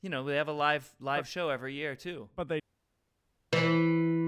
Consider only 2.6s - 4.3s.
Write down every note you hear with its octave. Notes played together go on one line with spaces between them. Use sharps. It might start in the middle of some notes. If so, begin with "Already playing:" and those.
E3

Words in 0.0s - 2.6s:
you know they have a live live show every year too. But they